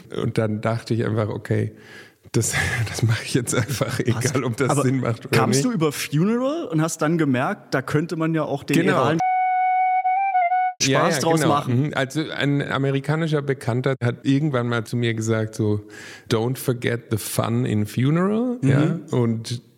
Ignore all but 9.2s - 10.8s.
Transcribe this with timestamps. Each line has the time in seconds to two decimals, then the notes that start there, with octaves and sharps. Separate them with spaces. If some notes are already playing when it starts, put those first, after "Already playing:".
Already playing: F#5
10.04 F#5
10.16 G5
10.33 F#5
10.41 F5
10.49 F#5